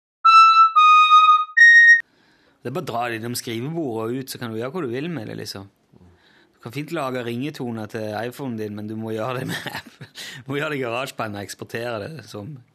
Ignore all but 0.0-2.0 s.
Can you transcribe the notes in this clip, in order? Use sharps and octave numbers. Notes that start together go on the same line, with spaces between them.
E6
D#6
A#6